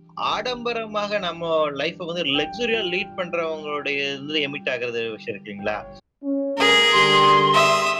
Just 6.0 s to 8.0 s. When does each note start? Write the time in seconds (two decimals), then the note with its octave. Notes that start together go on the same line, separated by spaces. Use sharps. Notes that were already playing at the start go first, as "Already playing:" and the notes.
6.23 C#4
6.57 G2 A3 G#4 A#4
6.92 D3 G3 G4 C6
7.53 E5 D#6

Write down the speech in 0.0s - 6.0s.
ஆடம்பரமாக நம்ம லைஃப்பை வந்து லக்ஸுரியா லீட் பண்றவங்களுடைய இருந்து எமிட் ஆகிறது விஷயம் இருக்குங்களா